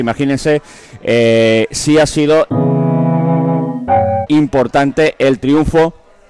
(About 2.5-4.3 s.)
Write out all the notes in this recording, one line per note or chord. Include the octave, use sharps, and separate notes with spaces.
C#3 E3 B3 C4 D#5
F#2 A2 C#5 F#5 G5